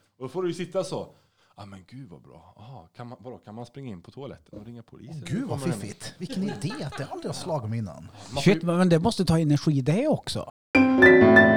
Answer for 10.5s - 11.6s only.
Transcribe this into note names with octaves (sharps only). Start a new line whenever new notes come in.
C4 D7
F#3 A6
B6
A2
A6